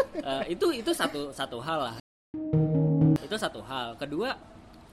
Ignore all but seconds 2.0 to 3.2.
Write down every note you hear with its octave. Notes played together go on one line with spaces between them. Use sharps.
D#4
D#3
C#4
A#3
D#3